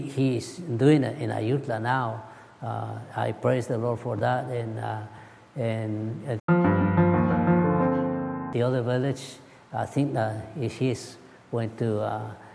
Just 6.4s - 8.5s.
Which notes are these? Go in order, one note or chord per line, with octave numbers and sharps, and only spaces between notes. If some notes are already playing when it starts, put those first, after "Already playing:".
F3
G2
G2
F3
D#2
D#2
F3
D3
C4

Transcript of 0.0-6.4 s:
He is doing it in Ayutla now. Uh, I praise the Lord for that, and uh, and